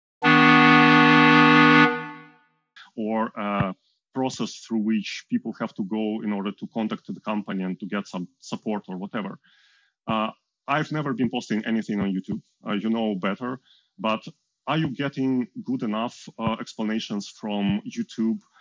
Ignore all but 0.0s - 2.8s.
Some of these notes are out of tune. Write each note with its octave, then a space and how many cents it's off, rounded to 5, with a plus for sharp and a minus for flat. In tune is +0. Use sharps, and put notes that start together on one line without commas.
D#3 +35 B3 +0 D4 +0